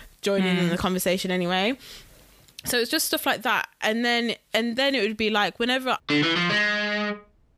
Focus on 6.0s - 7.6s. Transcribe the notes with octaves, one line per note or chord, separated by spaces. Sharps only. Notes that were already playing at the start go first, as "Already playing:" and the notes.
D3
E3
F3
G#3